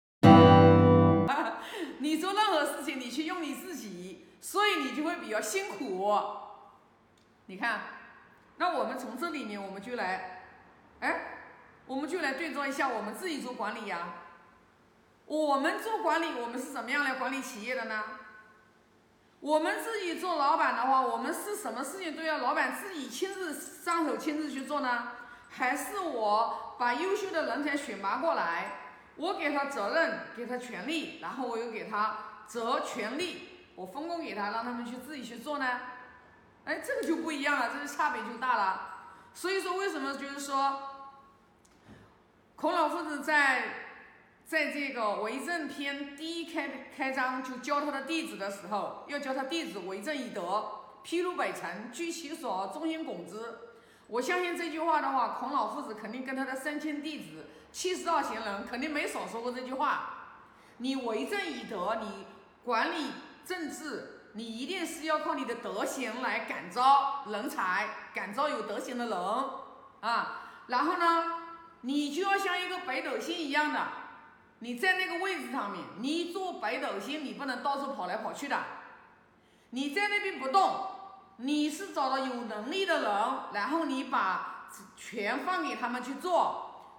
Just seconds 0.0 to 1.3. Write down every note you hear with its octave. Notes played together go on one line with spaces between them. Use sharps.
G2 E3 B3 C4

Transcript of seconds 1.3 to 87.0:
你做任何事情你去用你自己，所以你就会比较辛苦。你看，那我们从这里面我们就来，哎，我们就来对照一下我们自己做管理呀。我们做管理，我们是怎么样来管理企业的呢？我们自己做老板的话，我们是什么事情都要老板自己亲自上手、亲自去做呢？还是我把优秀的人才选拔过来，我给他责任、给他权利，然后我又给他责权利，我分工给他，让他们去自己去做呢？哎，这个就不一样了，这个差别就大了。所以说，为什么就是说，孔老夫子在。在这个为政篇第一开开章就教他的弟子的时候，要教他弟子为政以德，披露百臣，居其所，忠心拱之。我相信这句话的话，孔老夫子肯定跟他的三千弟子、七十二贤人肯定没少说过这句话。你为政以德，你管理政治，你一定是要靠你的德行来感召人才，感召有德行的人啊。然后呢，你就要像一个北斗星一样的。你在那个位置上面，你做北斗星，你不能到处跑来跑去的。你在那边不动，你是找到有能力的人，然后你把权放给他们去做，